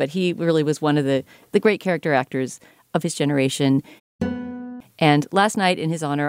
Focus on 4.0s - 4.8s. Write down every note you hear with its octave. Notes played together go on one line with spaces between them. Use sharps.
B3